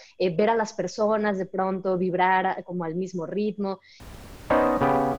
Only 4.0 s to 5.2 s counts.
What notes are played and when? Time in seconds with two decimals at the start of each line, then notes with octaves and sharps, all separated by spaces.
4.50 B3 C#4 D#4 C5 D5 D#5
4.81 C#3 B3 G4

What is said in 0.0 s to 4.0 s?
Eh, ver a las personas de pronto, vibrar como al mismo ritmo.